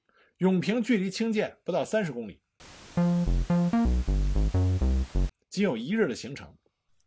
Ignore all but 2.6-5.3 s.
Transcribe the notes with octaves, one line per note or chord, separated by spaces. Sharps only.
F3
F1
F3
A#3
B1
G1
G#1
F#2
C2
F#1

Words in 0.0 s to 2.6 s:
永平距离清涧不到三十公里，